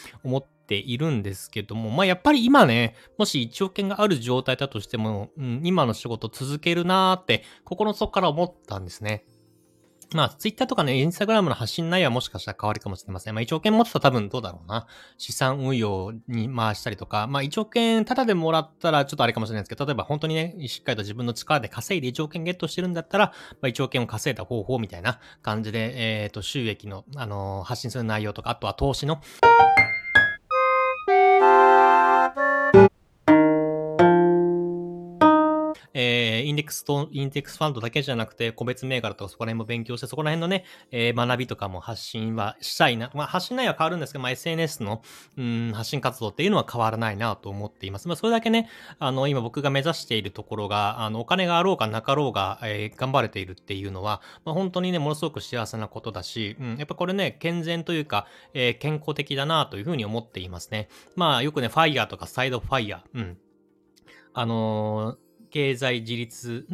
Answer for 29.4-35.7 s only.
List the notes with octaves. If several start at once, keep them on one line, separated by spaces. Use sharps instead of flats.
A#4
G5
C7
G#6
C5 D#6
G4 F#5
C4 F4 C5 A5
C#4 D5
A2 G3 D4 B4 G#5
D#3
F3
D#4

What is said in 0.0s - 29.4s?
思っているんですけども、まあやっぱり今ね、もし1億円がある状態だとしても、うん、今の仕事続けるなーって、心の底から思ったんですね。まあ、ツイッターとかね、インスタグラムの発信内容はもしかしたら変わるかもしれません。まあ、1億円持ってたら多分どうだろうな。資産運用に回したりとか、まあ、1億円タダでもらったらちょっとあれかもしれないですけど、例えば本当にね、しっかりと自分の力で稼いで1億円ゲットしてるんだったら、まあ、1億円を稼いだ方法みたいな感じで、えっ、ー、と、収益の、あのー、発信する内容とか、あとは投資の、